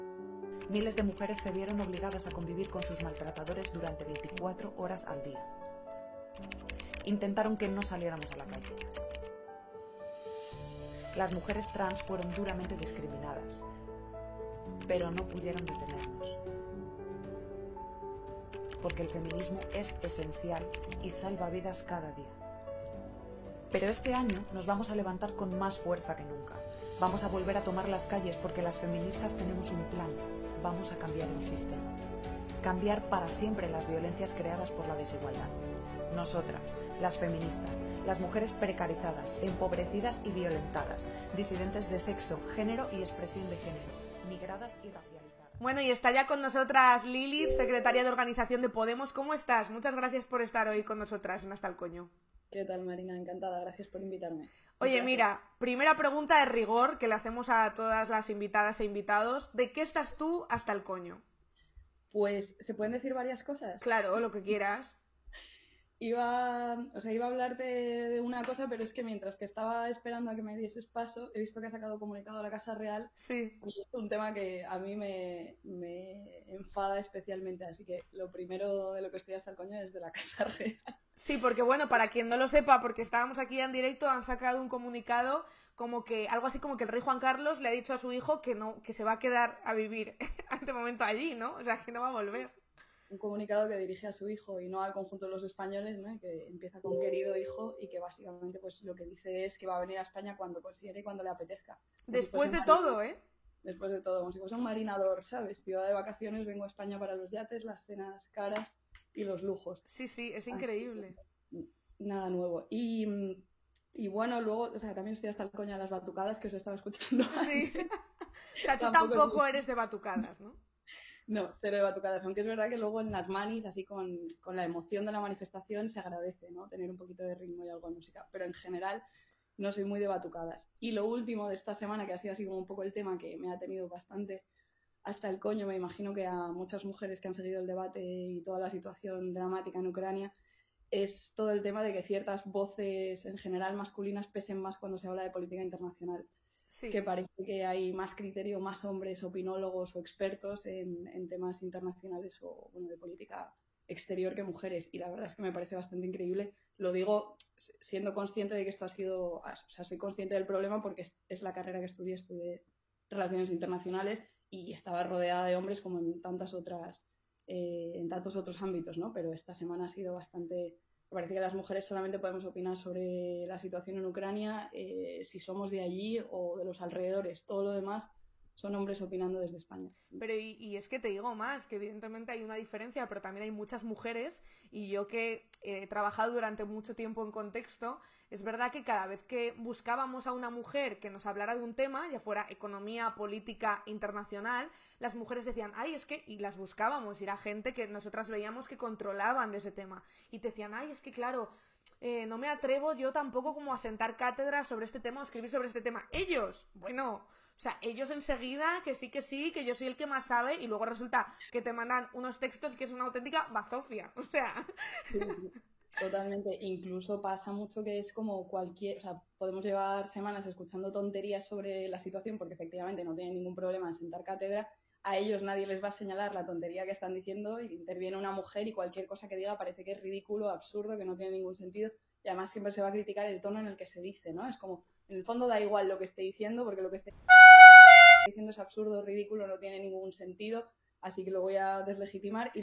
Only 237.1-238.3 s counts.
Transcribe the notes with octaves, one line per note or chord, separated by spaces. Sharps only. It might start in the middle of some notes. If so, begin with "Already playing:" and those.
F#5
F#5
F5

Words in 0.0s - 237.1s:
Miles de mujeres se vieron obligadas a convivir con sus maltratadores durante 24 horas al día. intentaron que no saliéramos a la calle. Las mujeres trans fueron duramente discriminadas, pero no pudieron detenernos. Porque el feminismo es esencial y salva vidas cada día. Pero este año nos vamos a levantar con más fuerza que nunca. Vamos a volver a tomar las calles porque las feministas tenemos un plan. Vamos a cambiar el sistema. Cambiar para siempre las violencias creadas por la desigualdad. Nosotras, las feministas, las mujeres precarizadas, empobrecidas y violentadas, disidentes de sexo, género y expresión de género, migradas y racializadas. Bueno, y está ya con nosotras Lilith, secretaria de organización de Podemos. ¿Cómo estás? Muchas gracias por estar hoy con nosotras en Hasta el Coño. ¿Qué tal, Marina? Encantada, gracias por invitarme. Oye, mira, primera pregunta de rigor que le hacemos a todas las invitadas e invitados. ¿De qué estás tú hasta el coño? Pues, ¿se pueden decir varias cosas? Claro, lo que quieras iba, o sea, iba a hablarte de una cosa, pero es que mientras que estaba esperando a que me dieses paso, he visto que ha sacado comunicado a la Casa Real. Sí. Y es un tema que a mí me, enfada especialmente, así que lo primero de lo que estoy hasta el coño es de la Casa Real. Sí, porque bueno, para quien no lo sepa, porque estábamos aquí en directo, han sacado un comunicado como que, algo así como que el rey Juan Carlos le ha dicho a su hijo que no, que se va a quedar a vivir este momento allí, ¿no? O sea, que no va a volver un comunicado que dirige a su hijo y no al conjunto de los españoles, ¿no? que empieza con querido hijo y que básicamente pues lo que dice es que va a venir a España cuando considere y cuando le apetezca. Después de todo, ¿eh? Después de todo, como si fuese un marinador, ¿sabes? Ciudad de vacaciones, vengo a España para los yates, las cenas caras y los lujos. Sí, sí, es increíble. nada nuevo. Y, y, bueno, luego, o sea, también estoy hasta el coño de las batucadas que os estaba escuchando. Sí. o sea, tú tampoco eres de batucadas, ¿no? No, cero de batucadas, aunque es verdad que luego en las manis, así con, la emoción de la manifestación, se agradece, ¿no? Tener un poquito de ritmo y algo de música. Pero en general no soy muy de batucadas. Y lo último de esta semana, que ha sido así como un poco el tema que me ha tenido bastante hasta el coño, me imagino que a muchas mujeres que han seguido el debate y toda la situación dramática en Ucrania, es todo el tema de que ciertas voces en general masculinas pesen más cuando se habla de política internacional que parece que hay más criterio, más hombres opinólogos o expertos en, temas internacionales o bueno, de política exterior que mujeres. Y la verdad es que me parece bastante increíble. Lo digo siendo consciente de que esto ha sido, o sea, soy consciente del problema porque es, la carrera que estudié, estudié relaciones internacionales y estaba rodeada de hombres como en tantas otras, eh, en tantos otros ámbitos, ¿no? Pero esta semana ha sido bastante parece que las mujeres solamente podemos opinar sobre la situación en Ucrania eh, si somos de allí o de los alrededores. Todo lo demás son hombres opinando desde España. Pero y, es que te digo más, que evidentemente hay una diferencia, pero también hay muchas mujeres y yo que he trabajado durante mucho tiempo en contexto, es verdad que cada vez que buscábamos a una mujer que nos hablara de un tema, ya fuera economía, política, internacional, las mujeres decían, ay, es que, y las buscábamos, y era gente que nosotras veíamos que controlaban de ese tema, y te decían, ay, es que claro, eh, no me atrevo yo tampoco como a sentar cátedra sobre este tema o escribir sobre este tema. Ellos, bueno, o sea, ellos enseguida que sí que sí, que yo soy el que más sabe y luego resulta que te mandan unos textos que es una auténtica bazofia. O sea... totalmente. Incluso pasa mucho que es como cualquier... O sea, podemos llevar semanas escuchando tonterías sobre la situación porque efectivamente no tienen ningún problema en sentar cátedra. A ellos nadie les va a señalar la tontería que están diciendo y interviene una mujer y cualquier cosa que diga parece que es ridículo, absurdo, que no tiene ningún sentido. Y además siempre se va a criticar el tono en el que se dice, ¿no? Es como, en el fondo da igual lo que esté diciendo, porque lo que está